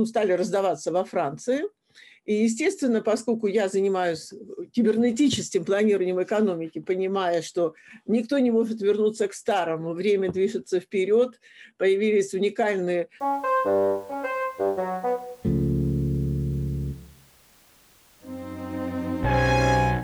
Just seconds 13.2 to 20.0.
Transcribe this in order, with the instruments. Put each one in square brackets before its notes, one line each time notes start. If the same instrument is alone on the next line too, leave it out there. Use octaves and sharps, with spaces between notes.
[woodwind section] C#4
C5
G2
C#4
C5
G2
F#3
B3
[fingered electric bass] C#2 C#3 F3 A3
[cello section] F#2 C4 D#4
[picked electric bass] B1 [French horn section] C#4 G4 C5 [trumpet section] G#5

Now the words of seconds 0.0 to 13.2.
стали раздаваться во Франции– и, естественно, поскольку я занимаюсь кибернетическим планированием экономики, понимая, что никто не может вернуться к старому, время движется вперед, появились уникальные